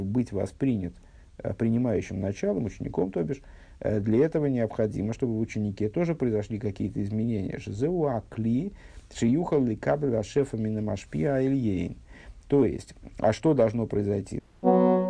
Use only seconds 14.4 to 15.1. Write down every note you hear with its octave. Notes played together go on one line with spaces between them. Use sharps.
F#3 B3